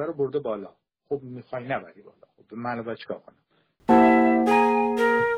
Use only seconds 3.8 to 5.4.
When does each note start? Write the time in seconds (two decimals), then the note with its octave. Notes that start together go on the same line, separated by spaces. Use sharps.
3.89 A#3 E4 G4 C5 E5 F#5 A5
4.47 G#4 G#5 A#5
4.97 A#4